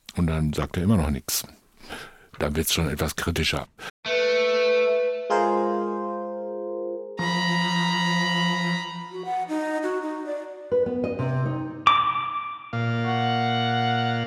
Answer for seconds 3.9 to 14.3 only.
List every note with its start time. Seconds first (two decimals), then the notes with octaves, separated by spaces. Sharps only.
4.06 A3 B4
5.30 G#3 F4 G#4 A#4 C5
7.19 F3 A#5 B5
9.12 F#4
9.25 F#5
9.48 D#4
9.83 F#4
10.02 D#4
10.26 D5
10.72 B4
10.86 B3
11.04 D#5
11.19 C3
11.46 D#4
11.87 D6
12.73 A#2 F5
13.07 F#5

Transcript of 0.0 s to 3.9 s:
Und dann sagt er immer noch nichts dann wird es schon etwas kritischer.